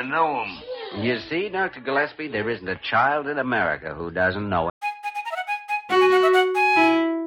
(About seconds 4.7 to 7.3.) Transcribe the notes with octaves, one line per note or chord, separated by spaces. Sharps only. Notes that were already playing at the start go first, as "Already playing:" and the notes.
G#5
G#5
G#5
A#5
E5
F#5
G#5
G#5
F#4 F#5
G#5
F#5
E5
F#5
G#5
E4